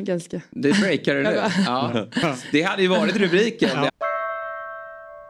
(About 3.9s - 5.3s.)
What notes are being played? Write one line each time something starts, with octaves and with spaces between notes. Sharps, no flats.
D5 E5 C#6 E6 G6 C7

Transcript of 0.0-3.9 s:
ganska... Det breakade bara- Ja. Det hade ju varit rubriken om det Ja.